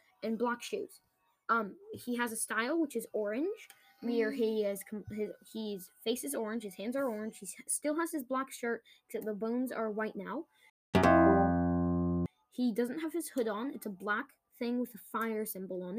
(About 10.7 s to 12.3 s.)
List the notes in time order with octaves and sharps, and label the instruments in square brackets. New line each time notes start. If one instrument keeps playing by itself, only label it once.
[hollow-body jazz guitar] F#2
[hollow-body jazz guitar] F2 [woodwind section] E4
[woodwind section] G3